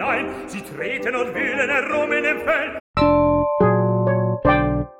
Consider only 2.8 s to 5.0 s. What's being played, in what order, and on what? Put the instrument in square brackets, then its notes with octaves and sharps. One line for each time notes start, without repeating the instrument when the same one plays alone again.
[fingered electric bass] F1 D4 [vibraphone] D5 A5 C6 [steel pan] E6
[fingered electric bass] A#2 F#3 [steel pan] G#4
[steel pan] C#5
[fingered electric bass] B1 D3 D4 [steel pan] C5 D5 G5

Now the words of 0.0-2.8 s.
ein. Sie treten und wühlen herum in dem Feld,